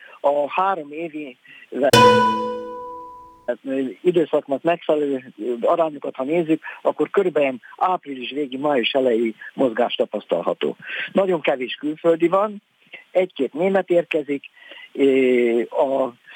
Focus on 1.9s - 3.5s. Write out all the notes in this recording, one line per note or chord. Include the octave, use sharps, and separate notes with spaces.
B4